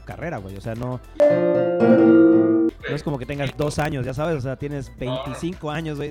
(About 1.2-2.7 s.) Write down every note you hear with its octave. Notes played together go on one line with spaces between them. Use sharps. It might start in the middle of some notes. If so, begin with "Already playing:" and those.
Already playing: D4
F3
F3
A2 A#3
C4
A#3
F3
A2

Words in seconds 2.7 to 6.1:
no es como que tengas dos años, ya sabes, o sea, tienes 25 años, güey,